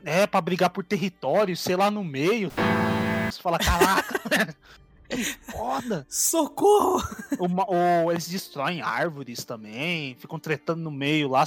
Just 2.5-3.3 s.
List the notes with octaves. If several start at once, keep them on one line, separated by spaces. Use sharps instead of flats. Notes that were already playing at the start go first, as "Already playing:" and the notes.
F#2 A2 E3 F3 G3 A3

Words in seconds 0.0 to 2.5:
É, pra brigar por território, sei lá, no meio.